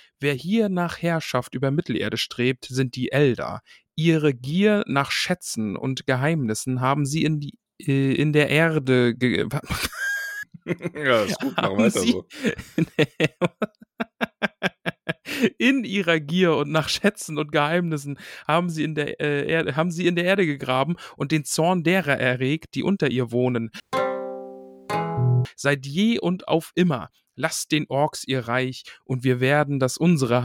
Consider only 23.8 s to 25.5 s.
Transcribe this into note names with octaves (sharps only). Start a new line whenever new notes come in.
G3 C4
E3 G#3
B2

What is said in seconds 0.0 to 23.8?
Wer hier nach Herrschaft über Mittelerde strebt, sind die Eldar. Ihre Gier nach Schätzen und Geheimnissen haben sie in die äh, in der Erde ge ja, ist gut, mach weiter so. in ihrer Gier und nach Schätzen und Geheimnissen haben sie in der äh, Erde, haben sie in der Erde gegraben und den Zorn derer erregt, die unter ihr wohnen.